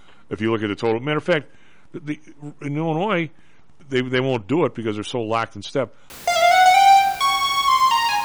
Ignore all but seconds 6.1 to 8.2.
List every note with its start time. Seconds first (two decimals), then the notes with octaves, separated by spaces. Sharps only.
6.27 F5
6.36 E5
6.42 F5
6.51 F#5
6.66 F#5
6.74 G5
7.21 C#6
7.68 C6
7.91 A#5
8.09 G#5